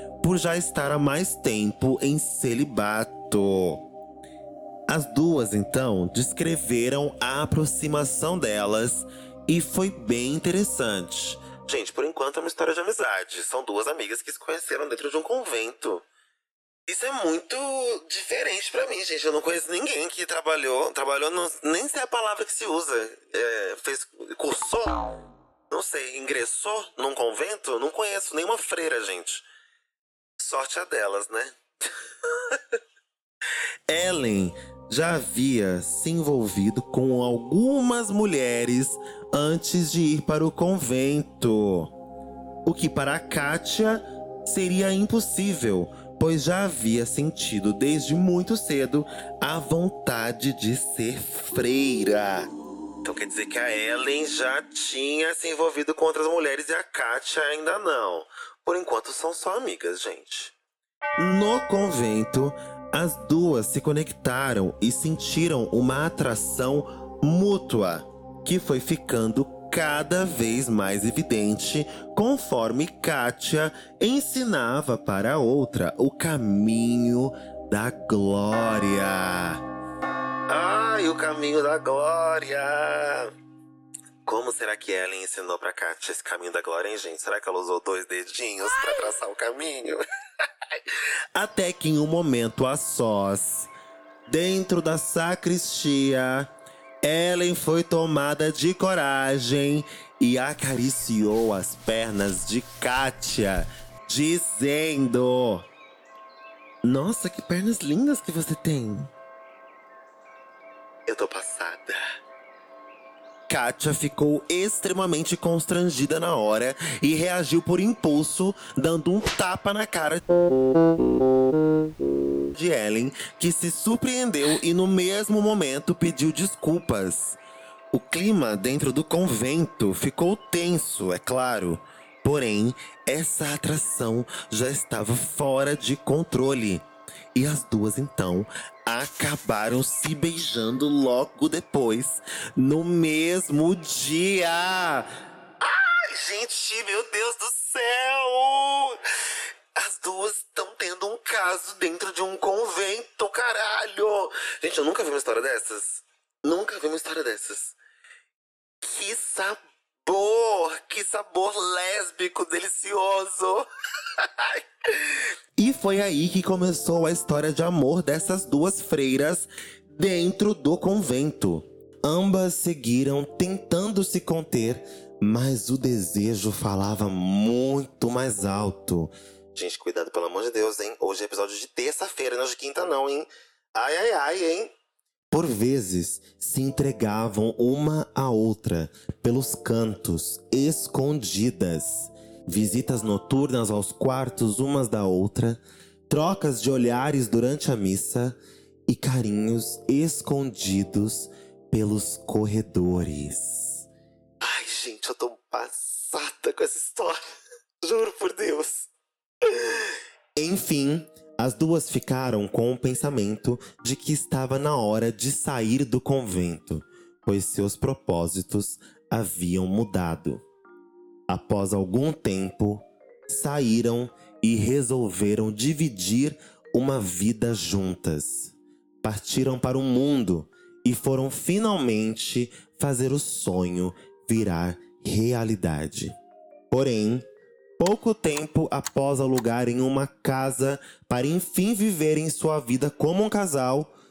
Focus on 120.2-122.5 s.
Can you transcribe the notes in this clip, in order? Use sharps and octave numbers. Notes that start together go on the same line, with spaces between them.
F3
C3
E3
B1
C3
D#3
C#2